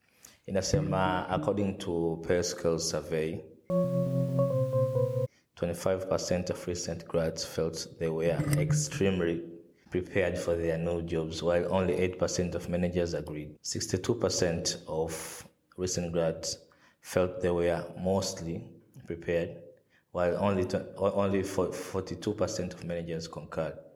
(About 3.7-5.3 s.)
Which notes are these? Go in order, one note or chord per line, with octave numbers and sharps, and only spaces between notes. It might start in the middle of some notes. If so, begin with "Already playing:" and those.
Already playing: F3 C#5
C3
C3
C3
C#5
A#2 C5
A#2 C5
A#2 B4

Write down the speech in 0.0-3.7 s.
inasema according to Pearscale survey